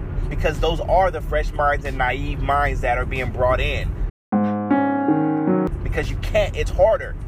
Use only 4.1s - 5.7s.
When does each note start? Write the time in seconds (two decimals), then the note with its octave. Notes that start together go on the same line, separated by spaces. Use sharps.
4.32 G#2
4.71 C#4
5.08 D#3
5.47 F#3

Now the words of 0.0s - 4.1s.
because those are the fresh minds and naive minds that are being brought in.